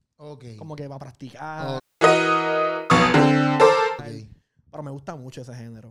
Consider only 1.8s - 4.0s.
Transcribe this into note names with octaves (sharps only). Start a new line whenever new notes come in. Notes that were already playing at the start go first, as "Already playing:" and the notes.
E3 F#4 A#4 D#5 D#7
F1 B1 B3 C#6 D#6
D3 C4
A4 A#4 C5 D6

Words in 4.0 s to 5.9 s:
Ok. Pero me gusta mucho ese género.